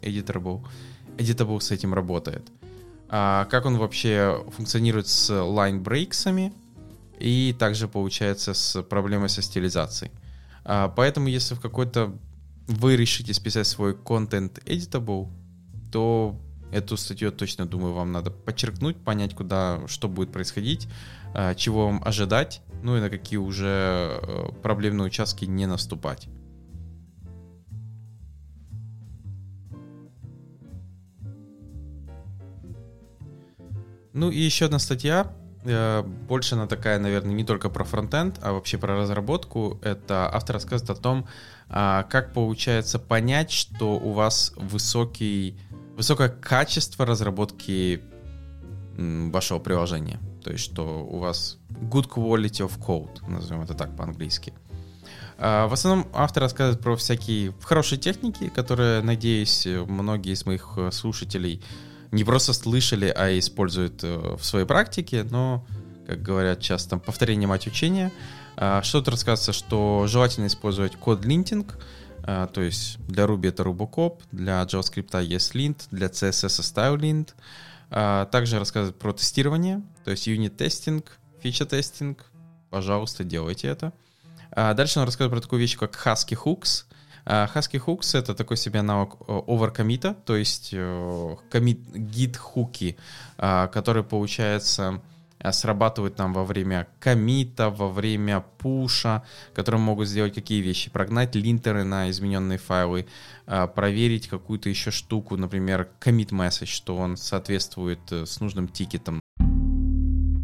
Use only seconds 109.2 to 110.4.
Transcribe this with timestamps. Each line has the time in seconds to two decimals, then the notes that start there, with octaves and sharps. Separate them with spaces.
109.40 D1 C4